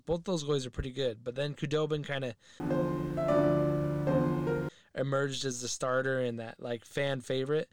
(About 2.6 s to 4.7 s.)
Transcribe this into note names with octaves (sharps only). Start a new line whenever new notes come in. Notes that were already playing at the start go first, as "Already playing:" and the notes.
Already playing: E2 D3 F3
C5
E5
D2 D3 F3 D5
E2 D3 F3 C5
A#4